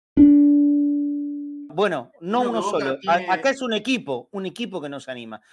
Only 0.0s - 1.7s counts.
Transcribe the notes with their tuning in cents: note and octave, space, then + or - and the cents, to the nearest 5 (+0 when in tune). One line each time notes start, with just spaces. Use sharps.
D4 -25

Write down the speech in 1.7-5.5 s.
Bueno, no, uno solo. Acá es un equipo, un equipo que no se anima.